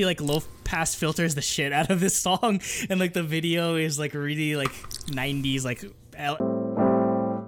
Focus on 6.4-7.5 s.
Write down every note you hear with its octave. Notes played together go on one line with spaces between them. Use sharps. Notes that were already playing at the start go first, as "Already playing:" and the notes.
Already playing: A2 G3 C4
A2 G3 C4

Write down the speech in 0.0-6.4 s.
like low pass filters the shit out of this song and like the video is like really like 90s like